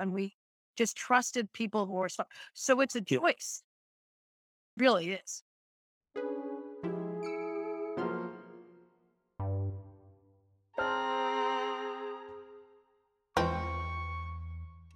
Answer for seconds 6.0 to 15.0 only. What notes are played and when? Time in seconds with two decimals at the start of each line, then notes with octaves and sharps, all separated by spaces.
6.16 C#4 D4 G#4 B4
6.83 F3 G#3 E4 G4 G#4
7.23 E4 E6 C#7 D7
7.97 F3 F#3 A#3 B3 C6 F6
9.40 G2
10.78 C4 G#4 C5 A5 A#5 F6
13.37 E2 E3 F3 G#3 C4 C#6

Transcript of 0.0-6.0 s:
and we just trusted people who were smart. So it's a choice. It really is.